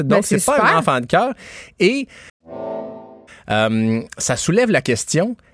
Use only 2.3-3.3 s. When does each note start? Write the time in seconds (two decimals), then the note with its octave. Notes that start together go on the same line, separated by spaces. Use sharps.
2.43 E2
2.46 C3
2.50 A2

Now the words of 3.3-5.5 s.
euh, ça soulève la question...